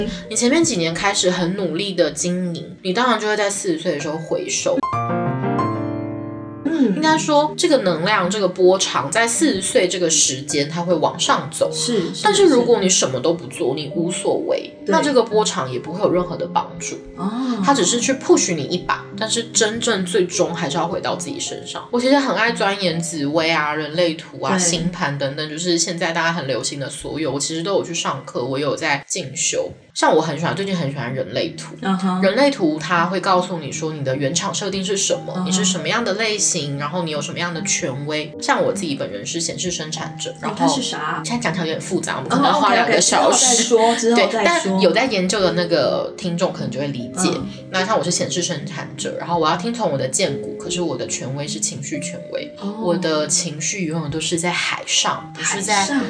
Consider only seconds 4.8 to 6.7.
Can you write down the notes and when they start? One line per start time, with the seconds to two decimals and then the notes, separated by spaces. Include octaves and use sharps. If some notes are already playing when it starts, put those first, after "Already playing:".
4.83 C6
4.93 A#2 D6
5.09 F3 A#3
5.26 C3
5.43 G3 A#3 D4
5.59 A2 C6
5.75 D4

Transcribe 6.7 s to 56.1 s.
嗯应该说这个能量这个波长在四十岁这个时间它会往上走。是，但是如果你什么都不做，你无所谓，那这个波长也不会有任何的帮助。哦，它只是去 push 你一把，但是真正最终还是要回到自己身上。我其实很爱钻研紫薇啊、人类图啊、星盘等等，就是现在大家很流行的所有，我其实都有去上课，我有在进修。像我很喜欢，最近很喜欢人类图。人类图它会告诉你说你的原厂设定是什么，嗯你是什么样的类型，然后你有什么样的权威。像我自己本人是显示生产者，然后是啥？现在讲起来有点复杂，我们哦可能要花两个小时。之后再说，之后对，再说。但有在研究的那个听众可能就会理解。嗯那像我是显示生产者，然后我要听从我的荐股，可是我的权威是情绪权威，哦我的情绪永远都是在海上，不是在